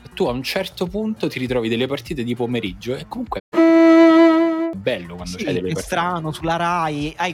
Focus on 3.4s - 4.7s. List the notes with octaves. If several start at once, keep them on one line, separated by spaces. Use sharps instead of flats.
E4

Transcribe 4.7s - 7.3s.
è bello quando Sì, c'hai delle è partite. strano sulla Rai, hai